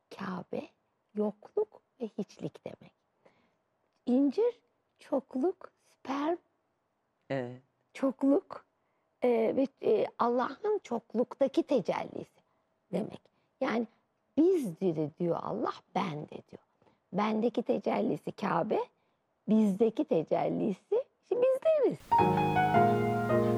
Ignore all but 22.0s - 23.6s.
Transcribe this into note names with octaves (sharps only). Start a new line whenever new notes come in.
A#5
G#2 D#3 F#3 G#5
G#5
F#5
A#2 G#3 F5
A#2 G#3 D#5